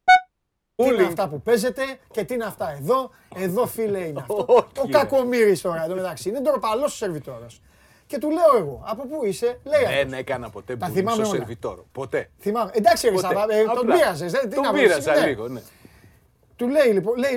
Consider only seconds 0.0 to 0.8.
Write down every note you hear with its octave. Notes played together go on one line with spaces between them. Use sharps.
F#5